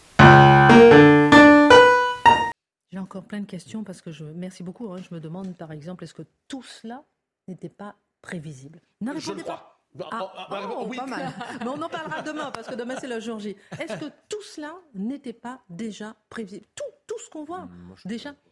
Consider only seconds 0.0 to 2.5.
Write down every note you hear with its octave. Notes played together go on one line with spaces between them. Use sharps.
C#2
A#3
D3
D4
B4
A#5